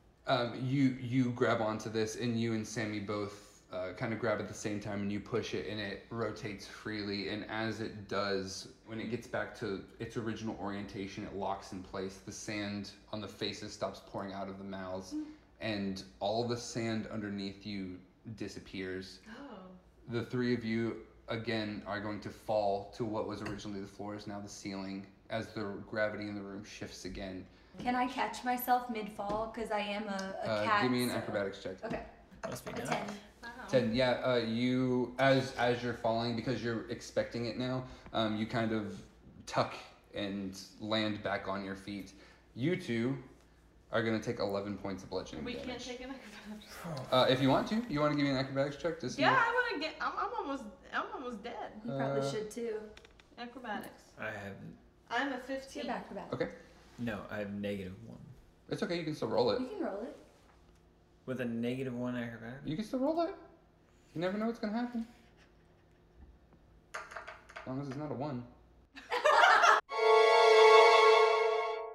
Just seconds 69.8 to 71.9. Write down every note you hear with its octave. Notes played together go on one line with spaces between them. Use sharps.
A4 A#4 C#5 E5 F5 C#6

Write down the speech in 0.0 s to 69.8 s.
Um, you you grab onto this, and you and Sammy both uh, kind of grab at the same time, and you push it, and it rotates freely. And as it does, when it gets back to its original orientation, it locks in place. The sand on the faces stops pouring out of the mouths, and all the sand underneath you disappears. Oh. The three of you again are going to fall to what was originally the floor is now the ceiling as the gravity in the room shifts again. Can I catch myself mid fall? Because I am a, a Uh, cat. give me an so- acrobatics check. Okay, Must be a done. Ten. Wow. Ted, yeah, uh, you as as you're falling because you're expecting it now. Um, you kind of tuck and land back on your feet. You two are gonna take 11 points of bludgeoning We damage. can't take an acrobatics. Uh, if you want to, you want to give me an acrobatics check to see. Yeah, if- I want to get. I'm, I'm almost. I'm almost dead. You probably Uh, should too. Acrobatics. I haven't. I'm a 15. acrobatics. Okay, no. I have negative one. it's okay. You can still roll it. You can roll it. With a negative one acrobatic. You can still roll it. You never know what's gonna happen. As long as it's not a one. Is